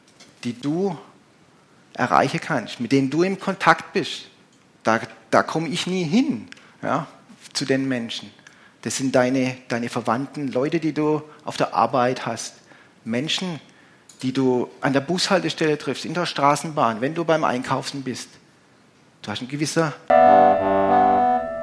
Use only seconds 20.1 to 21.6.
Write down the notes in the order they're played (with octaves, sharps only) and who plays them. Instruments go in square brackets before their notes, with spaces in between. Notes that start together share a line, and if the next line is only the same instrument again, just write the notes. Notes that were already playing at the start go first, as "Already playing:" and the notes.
Already playing: [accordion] B3 [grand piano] D5 E5 F5
[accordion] G2
G2
B3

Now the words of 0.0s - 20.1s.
die du erreichen kannst, mit denen du im Kontakt bist. Da, da komme ich nie hin ja, zu den Menschen. Das sind deine, deine Verwandten, Leute, die du auf der Arbeit hast, Menschen, die du an der Bushaltestelle triffst, in der Straßenbahn, wenn du beim Einkaufen bist. Du hast einen gewissen